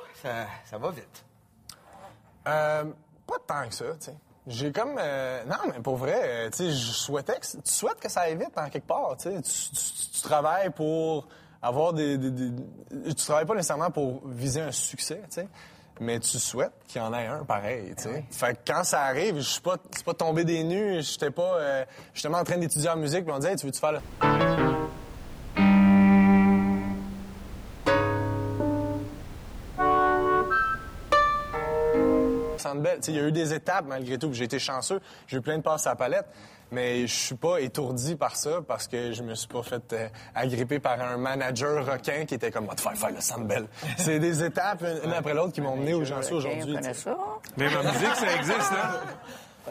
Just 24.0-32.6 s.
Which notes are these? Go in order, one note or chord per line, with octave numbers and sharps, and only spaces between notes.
A2 D3 A4 B4 A5 E6
E3 C#5
C3 D#3
D#3
G2 G3 D#4
G#2 C#3 D#4 B4 C#5 F#6
D4
D3 F#4 F#5
E6 G6
D5
D#3 A4
G#3 C4 D#4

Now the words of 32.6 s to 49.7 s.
Centre Bell? Tu sais, il y a eu des étapes, malgré tout, j'ai été chanceux. J'ai eu plein de passes à la palette. Mais je suis pas étourdi par ça parce que je me suis pas fait euh, agripper par un manager requin qui était comme, va te faire faire le Sandbell. C'est des étapes, une, une après l'autre, qui m'ont mené où j'en suis aujourd'hui. Même en musique, ça existe, hein?